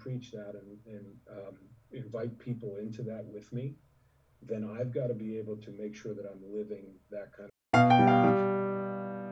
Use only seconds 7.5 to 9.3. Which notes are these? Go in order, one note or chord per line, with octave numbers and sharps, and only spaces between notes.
B2 F5
G5
G3
F5
G3